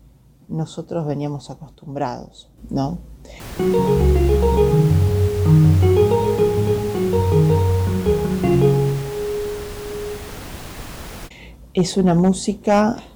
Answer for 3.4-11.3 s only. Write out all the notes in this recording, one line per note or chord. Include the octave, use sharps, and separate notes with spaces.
F#3 F#4
C#3 A#4
G#4
C#2 F#4
C#2 F4
G#4
F#3
A#4
C#3 G#4
D#3
F#2
F#2
F#2
D#3
F#2
F3 F#4
G#2 G#4
A#4
G#2 G#4
F3 G#4
G#2
G#4
G#2
F#3 F#4
F#2 A#4
D#3 G#4
F#2 A#4
F#2
F#3
D#2 G#4
F#3
C#3 F4
G#4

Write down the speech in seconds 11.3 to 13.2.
Es una música